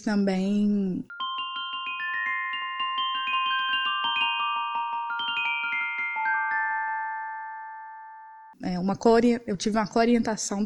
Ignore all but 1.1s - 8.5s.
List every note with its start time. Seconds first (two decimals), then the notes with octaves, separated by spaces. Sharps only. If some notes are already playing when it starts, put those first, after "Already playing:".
Already playing: F6
1.20 C6 G7
1.38 C6 F7
1.56 F6 G7
1.73 C6 F7
1.86 C6 D#7
2.00 A6
2.08 C6
2.14 A#6
2.26 C6 C7
2.45 C6
2.53 F7
2.62 C6
2.80 C6 F7
2.98 C6 G7
3.15 G6 F7
3.27 D#7
3.33 C6 F7
3.46 G7
3.51 G6
3.59 G7
3.69 G6 F7
3.85 D6 F7
4.04 A#5 G7
4.16 D#7
4.21 A#5 F7
4.40 D6
4.56 A#5
4.75 A#5
4.93 A#5
5.10 F6
5.19 G7
5.28 F6 F7
5.37 D#7
5.45 A#5 D7
5.63 F6
5.72 C7
5.81 F6
5.98 F6 C7
6.16 A5
6.25 G6
6.34 D6
6.51 A5 A6
6.70 A5
6.87 A5